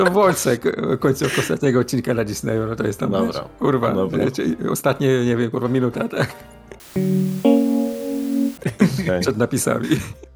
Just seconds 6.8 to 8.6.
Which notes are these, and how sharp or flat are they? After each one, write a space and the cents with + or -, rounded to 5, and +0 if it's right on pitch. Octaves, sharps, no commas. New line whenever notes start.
D3 +0 F#3 +30
A#3 +0 C#4 +0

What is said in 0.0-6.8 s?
włączę końcówkę ostatniego odcinka na Disneyu, no to jest tam, Dobra. Wiesz, kurwa, Dobra. ostatnie, nie wiem, kurwa, minuta, tak?